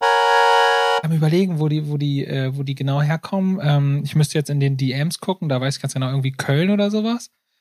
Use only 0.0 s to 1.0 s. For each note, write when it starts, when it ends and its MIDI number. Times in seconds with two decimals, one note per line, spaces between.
0.02 0.98 70
0.02 0.98 73
0.02 0.98 78
0.02 0.98 80
0.02 0.98 82
0.02 0.98 83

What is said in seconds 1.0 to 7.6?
am überlegen, wo die, wo die, äh, wo die genau herkommen. Ähm, ich müsste jetzt in den DMs gucken, da weiß ich ganz genau, irgendwie Köln oder sowas.